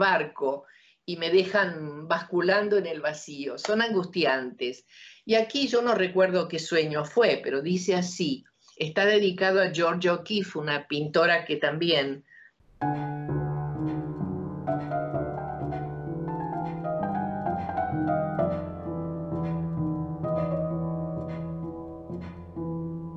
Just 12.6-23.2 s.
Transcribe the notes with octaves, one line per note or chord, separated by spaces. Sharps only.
D3 F#5 G#5
D2
D#3
F#2
D3 E5 F#5
D#5 F5
D2 D5 E5
G5
F#5
D2 F5
E5 F#5
E3
A5
G#5
E3 F5 G5
D#5 F5
G2 G5
F#5 G#5
F2 F5 G5
G5
E5 F#5
D#3
D#5 F5
F2 D5 E5
E3
E2
D#3
E2 D#5
D5
C#5 D#5
E3
E2
E3
F2
E3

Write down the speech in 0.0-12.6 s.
barco y me dejan basculando en el vacío. Son angustiantes. Y aquí yo no recuerdo qué sueño fue, pero dice así. Está dedicado a Georgia O'Keeffe, una pintora que también